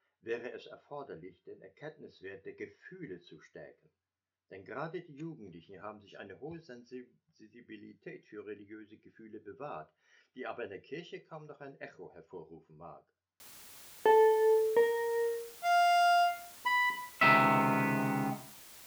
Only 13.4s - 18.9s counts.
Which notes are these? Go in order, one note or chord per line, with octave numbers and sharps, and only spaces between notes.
A4
A#4
F5
B5
C#2 C3 D#3 B3 E5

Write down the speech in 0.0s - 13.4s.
wäre es erforderlich, den Erkenntniswert der Gefühle zu stärken. Denn gerade die Jugendlichen haben sich eine hohe Sensibilität für religiöse Gefühle bewahrt, die aber in der Kirche kaum noch ein Echo hervorrufen mag.